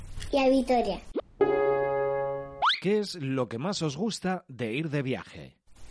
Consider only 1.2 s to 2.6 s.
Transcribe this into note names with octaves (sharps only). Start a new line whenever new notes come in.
C#3 G#4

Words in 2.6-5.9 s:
¿Qué es lo que más os gusta de ir de viaje?